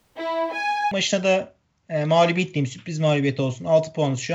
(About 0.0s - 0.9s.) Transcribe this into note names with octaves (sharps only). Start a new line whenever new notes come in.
E4
G#5